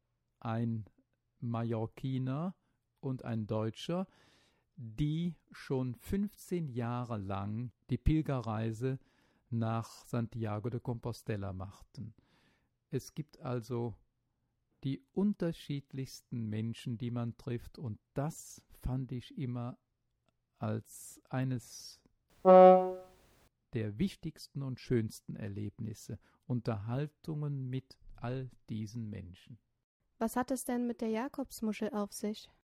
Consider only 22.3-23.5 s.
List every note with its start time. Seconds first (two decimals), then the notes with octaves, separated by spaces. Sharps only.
22.46 F#3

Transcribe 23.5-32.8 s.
der wichtigsten und schönsten Erlebnisse, Unterhaltungen mit all diesen Menschen. Was hat es denn mit der Jakobsmuschel auf sich?